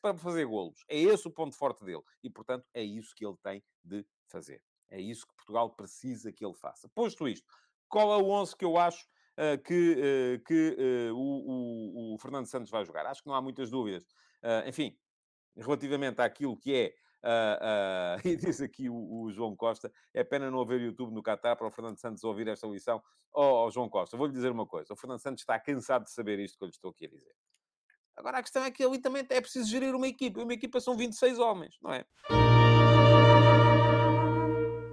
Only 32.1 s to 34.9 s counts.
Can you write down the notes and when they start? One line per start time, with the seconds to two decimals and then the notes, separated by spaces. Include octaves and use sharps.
32.30 A#1 D#4 A#4 D5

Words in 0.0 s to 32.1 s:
para fazer golos. É esse o ponto forte dele. E, portanto, é isso que ele tem de fazer. É isso que Portugal precisa que ele faça. Posto isto, qual é o 11 que eu acho uh, que, uh, que o, o, o, Fernando Santos vai jogar? Acho que não há muitas dúvidas. enfim, relativamente àquilo que é Uh, uh, e diz aqui o, o, João Costa: é pena não haver YouTube no Qatar para o Fernando Santos ouvir esta lição. Oh, oh João Costa, vou-lhe dizer uma coisa: o Fernando Santos está cansado de saber isto que eu lhe estou aqui a dizer. Agora a questão é que ali também é preciso gerir uma equipa. Uma equipa são 26 homens, não é?